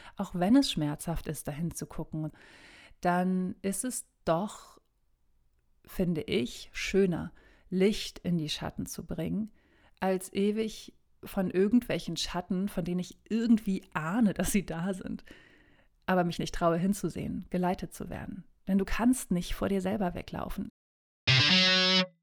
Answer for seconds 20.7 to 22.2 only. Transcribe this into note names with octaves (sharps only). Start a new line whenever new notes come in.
C3
D3
F#3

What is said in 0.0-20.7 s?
auch wenn es schmerzhaft ist, dahin zu gucken, dann ist es doch finde ich, schöner, Licht in die Schatten zu bringen, als ewig von irgendwelchen Schatten, von denen ich irgendwie ahne, dass sie da sind, aber mich nicht traue hinzusehen, geleitet zu werden. Denn du kannst nicht vor dir selber weglaufen.